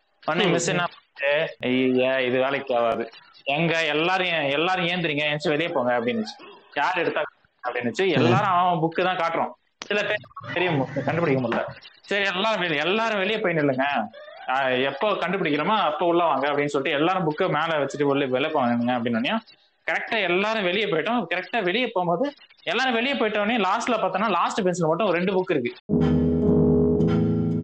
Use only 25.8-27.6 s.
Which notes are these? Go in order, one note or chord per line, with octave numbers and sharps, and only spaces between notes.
E2 D#3 G#3
E2 D#3 G#3
A2 E3 G#3 B3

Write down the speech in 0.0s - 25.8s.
உடனே மிஸ் என்ன ஐயா இது வேலைக்கு ஆகாது. எங்க எல்லாரும் எல்லாரும் ஏந்திரிங்க எந்திரிச்சு வெளியே போங்க அப்படின்னுச்சு. யார் எடுத்தா அப்படின்னுச்சு. எல்லாரும் அவன் புக்கு தான் காட்டுறோம் சில பேர் தெரிய கண்டுபிடிக்க முடியல. சரி எல்லாரும் எல்லாரும் வெளியே போய் நில்லுங்க. எப்போ கண்டுபிடிக்கிறோமோ அப்போ உள்ள வாங்க அப்படின்னு சொல்லிட்டு எல்லாரும் புக்கை மேல வச்சுட்டு உள்ள வெளியே போவாங்க அப்படின்னு கரெக்டா எல்லாரும் வெளியே போயிட்டோம். கரெக்டா வெளியே போகும்போது எல்லாரும் வெளியே போயிட்டோடனே லாஸ்ட்ல பார்த்தோம்னா லாஸ்ட் பெஞ்ச்ல மட்டும் ஒரு ரெண்டு புக் இருக்கு.